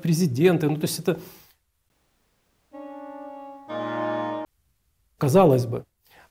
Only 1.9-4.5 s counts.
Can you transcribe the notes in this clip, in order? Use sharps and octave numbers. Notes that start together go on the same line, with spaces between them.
C#4 D4
A#2 G#3 D#4 F4 D5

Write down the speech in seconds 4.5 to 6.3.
казалось бы.